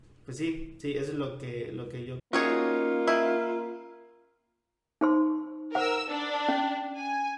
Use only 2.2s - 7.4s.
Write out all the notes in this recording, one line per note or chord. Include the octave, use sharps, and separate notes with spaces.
A#3 C#4 D#4 F4 F#4 G#4 C#5
D#3 E4
D#4 C5 C6
A#4 C5 F#5 E6
D4
C#4
G#5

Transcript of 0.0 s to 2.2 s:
pues sí, sí, eso es lo que, lo que yo